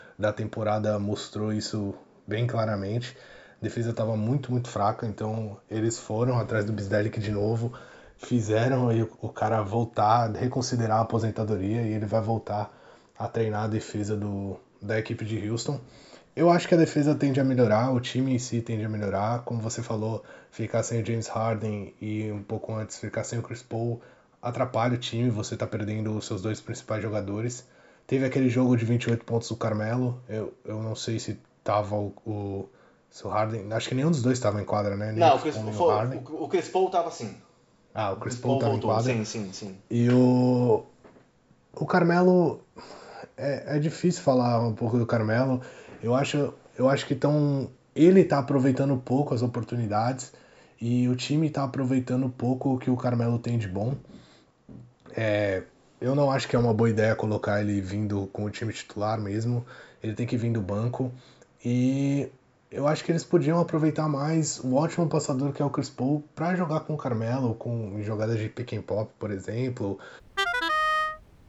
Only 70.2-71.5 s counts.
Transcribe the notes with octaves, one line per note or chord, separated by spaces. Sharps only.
G4
F5
B4
E4
D#5